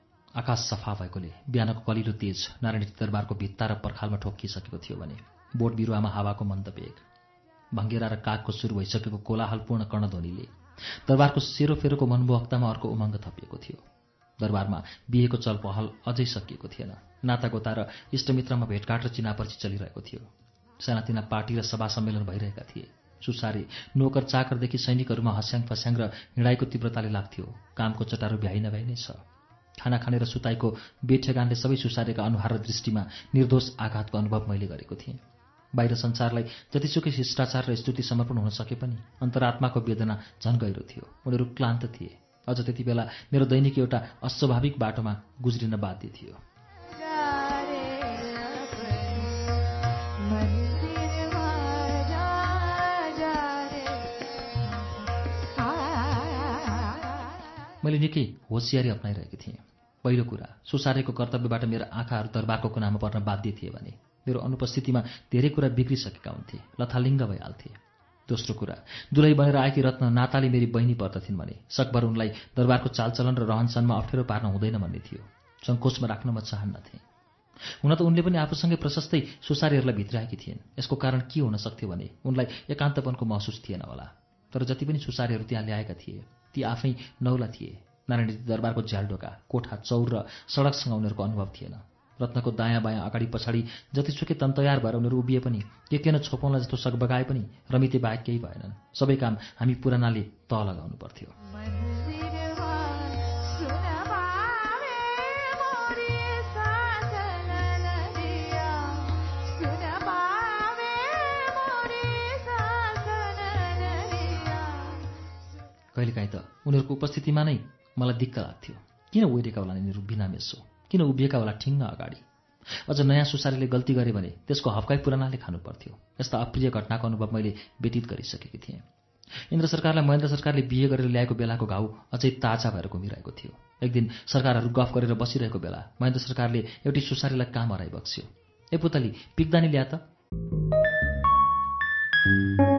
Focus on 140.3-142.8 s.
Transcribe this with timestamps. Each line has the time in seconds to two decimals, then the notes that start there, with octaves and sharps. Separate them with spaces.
140.32 A1
140.52 G#1
140.72 D#5
140.85 A6
141.02 C#2
141.24 C#6
141.81 A6
142.13 G#6
142.26 G2
142.59 C#4